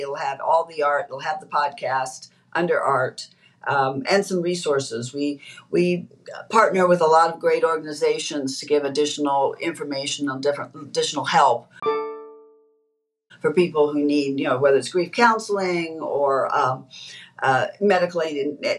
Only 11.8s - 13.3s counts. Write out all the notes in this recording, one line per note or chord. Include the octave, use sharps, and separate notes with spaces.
A4 D6